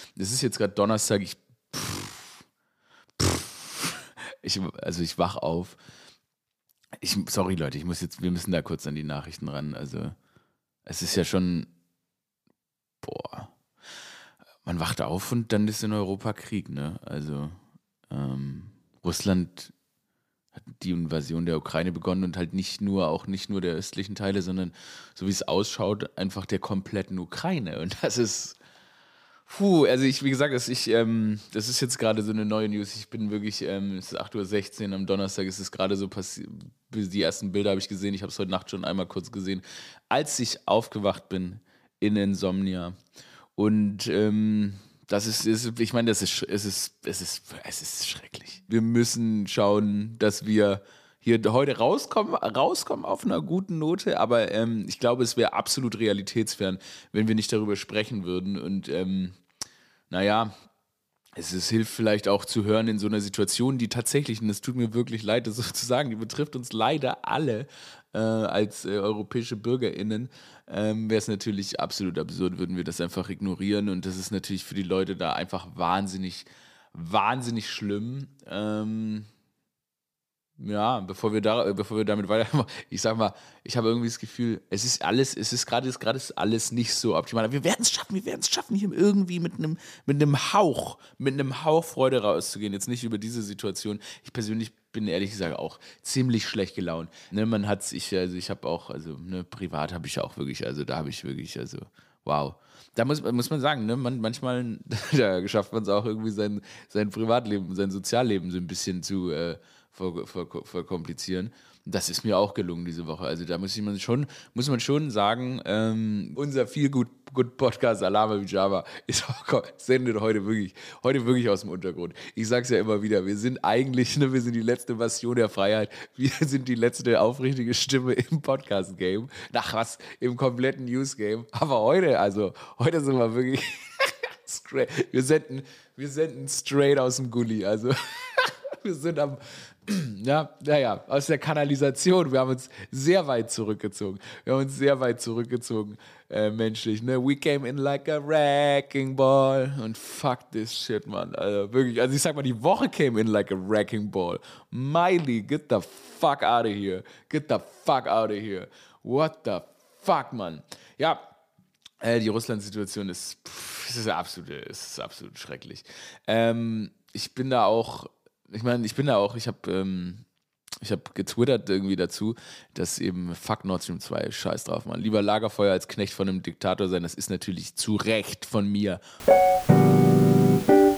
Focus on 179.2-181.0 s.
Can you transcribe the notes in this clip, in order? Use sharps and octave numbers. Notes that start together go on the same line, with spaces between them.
C#5 F#5
A#2 D3 F3 G3 B3 F#4
D4 G4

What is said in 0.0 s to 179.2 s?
es ist jetzt gerade Donnerstag. Ich, pff, pff, ich, also ich wach auf. Ich, sorry Leute, ich muss jetzt, wir müssen da kurz an die Nachrichten ran. Also, es ist ja schon, boah, man wacht auf und dann ist in Europa Krieg, ne? Also, ähm, Russland hat die Invasion der Ukraine begonnen und halt nicht nur, auch nicht nur der östlichen Teile, sondern so wie es ausschaut, einfach der kompletten Ukraine. Und das ist, puh, also ich, wie gesagt, das, ich, ähm, das ist jetzt gerade so eine neue News. Ich bin wirklich, ähm, es ist 8.16 Uhr am Donnerstag, es ist gerade so passiert, die ersten Bilder habe ich gesehen, ich habe es heute Nacht schon einmal kurz gesehen, als ich aufgewacht bin in Insomnia. Und ähm, das ist, ist ich meine, das ist, es ist, es ist, es ist schrecklich. Wir müssen schauen, dass wir hier heute rauskommen, rauskommen auf einer guten Note, aber ähm, ich glaube, es wäre absolut realitätsfern, wenn wir nicht darüber sprechen würden. Und ähm, naja, es ist, hilft vielleicht auch zu hören in so einer Situation, die tatsächlich, und es tut mir wirklich leid, das so zu sagen, die betrifft uns leider alle äh, als äh, europäische BürgerInnen, ähm, wäre es natürlich absolut absurd, würden wir das einfach ignorieren. Und das ist natürlich für die Leute da einfach wahnsinnig, wahnsinnig schlimm. Ähm, ja, bevor wir da, bevor wir damit weitermachen, ich sag mal, ich habe irgendwie das Gefühl, es ist alles, es ist gerade, gerade ist alles nicht so optimal. Wir werden es schaffen, wir werden es schaffen, hier irgendwie mit einem, mit einem Hauch, mit einem Hauch Freude rauszugehen. Jetzt nicht über diese Situation. Ich persönlich bin ehrlich gesagt auch ziemlich schlecht gelaunt. Ne, man hat sich, also ich habe auch, also ne, privat habe ich auch wirklich, also da habe ich wirklich, also wow. Da muss, muss man sagen, ne, man, manchmal da schafft man es auch irgendwie sein, sein Privatleben, sein Sozialleben so ein bisschen zu äh, verkomplizieren. Das ist mir auch gelungen diese Woche. Also da muss man schon, muss man schon sagen, ähm, unser viel gut, gut Podcast Alama wie Java ist auch, sendet heute wirklich, heute wirklich aus dem Untergrund. Ich sag's ja immer wieder, wir sind eigentlich, ne, wir sind die letzte Bastion der Freiheit. Wir sind die letzte aufrichtige Stimme im Podcast-Game. Nach was? Im kompletten News-Game. Aber heute, also, heute sind wir wirklich. Wir senden, wir senden straight aus dem Gully. Also, wir sind am, ja, naja, aus der Kanalisation. Wir haben uns sehr weit zurückgezogen. Wir haben uns sehr weit zurückgezogen, äh, menschlich. Ne? We came in like a wrecking ball. Und fuck this shit, man. Also wirklich, also ich sag mal, die Woche came in like a wrecking ball. Miley, get the fuck out of here. Get the fuck out of here. What the fuck, man. Ja, äh, die Russland-Situation ist, ist, absolut, ist absolut schrecklich. Ähm, ich bin da auch ich meine, ich bin da auch, ich habe ähm, ich habe getwittert irgendwie dazu, dass eben fuck Nord Stream 2, scheiß drauf, man. Lieber Lagerfeuer als Knecht von einem Diktator sein, das ist natürlich zu Recht von mir